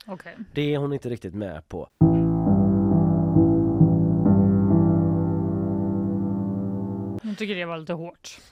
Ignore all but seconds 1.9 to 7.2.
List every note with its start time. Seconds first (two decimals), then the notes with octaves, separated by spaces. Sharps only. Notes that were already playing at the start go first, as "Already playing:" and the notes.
2.01 A1
2.46 G2
2.91 E3
3.35 A1
3.80 A1
4.25 G2
4.70 E3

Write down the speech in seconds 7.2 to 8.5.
Jag tycker det var lite hårt.